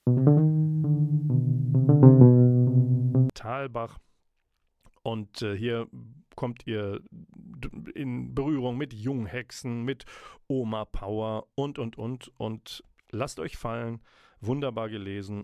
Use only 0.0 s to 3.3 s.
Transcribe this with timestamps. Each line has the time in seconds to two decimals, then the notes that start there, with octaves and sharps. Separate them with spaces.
0.07 B2
0.17 C3
0.27 D3
0.37 D#3
0.84 D3
1.30 B2
1.75 C3
1.89 D3
2.03 C3
2.21 B2
2.67 C3
3.14 C3